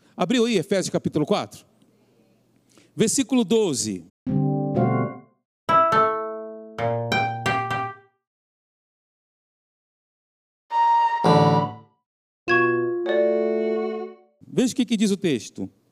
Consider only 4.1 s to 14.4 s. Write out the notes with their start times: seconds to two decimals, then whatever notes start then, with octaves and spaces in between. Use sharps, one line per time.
4.27 D3 G3 C4
4.75 B2 G3 A3 F#4 C5 F5
5.69 E4
5.92 A3
6.78 A#2
7.12 G5
7.46 G4
7.70 G4
10.72 A#5
11.25 A1 D3 B5
12.48 B2 F4 C#6 G#6 E7
13.06 A3 F#4 C#5 D5